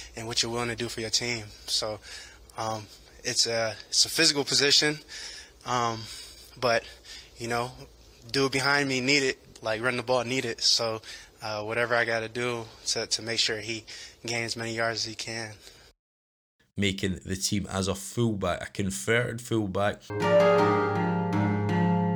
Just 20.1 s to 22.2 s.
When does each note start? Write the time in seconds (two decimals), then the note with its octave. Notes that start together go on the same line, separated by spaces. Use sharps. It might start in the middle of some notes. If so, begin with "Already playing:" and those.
Already playing: G#2 C5
20.20 F3 A#4 D5
20.40 G#4 C5
20.58 G#2 G4 A#4
20.95 F3
21.33 G#2
21.69 F3